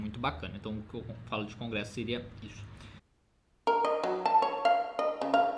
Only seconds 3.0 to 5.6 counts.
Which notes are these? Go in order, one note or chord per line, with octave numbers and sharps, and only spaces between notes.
A#4
D#5
F#3
A5
C#5
F5
D#5
C#3
F5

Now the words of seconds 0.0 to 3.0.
muito bacana. Então o que eu falo de congresso seria isso.